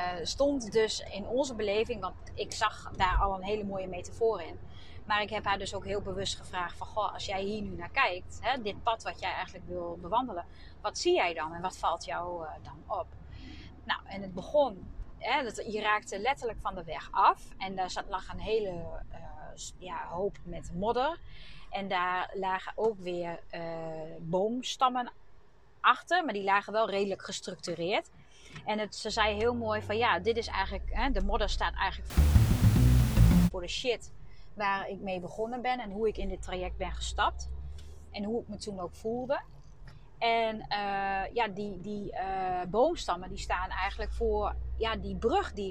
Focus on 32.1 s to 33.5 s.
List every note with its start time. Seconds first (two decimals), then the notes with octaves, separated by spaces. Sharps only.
32.17 D2
32.35 A2
32.51 B2
32.63 G#2
32.76 B1
32.99 A3
33.17 A1
33.31 F3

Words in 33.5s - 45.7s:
voor de shit waar ik mee begonnen ben en hoe ik in dit traject ben gestapt. En hoe ik me toen ook voelde. En uh, ja, die, die uh, boomstammen die staan eigenlijk voor ja, die brug die